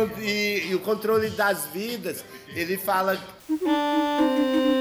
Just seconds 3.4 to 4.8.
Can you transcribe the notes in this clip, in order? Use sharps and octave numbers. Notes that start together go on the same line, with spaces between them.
D#4
F#4
D4 D#4
D#4
C4 D#4
D4
D#4
D4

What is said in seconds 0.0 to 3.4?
e, e o controle das vidas. Ele fala,